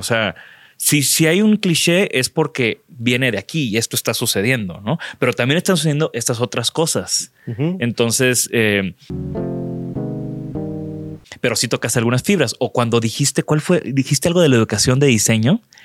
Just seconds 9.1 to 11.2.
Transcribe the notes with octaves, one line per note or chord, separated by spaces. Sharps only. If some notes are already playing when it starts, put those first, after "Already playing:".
Already playing: D#2 C#3 F#3
C3 F3 A3
C3 D#3 G#3 B3
G2 D#3 G3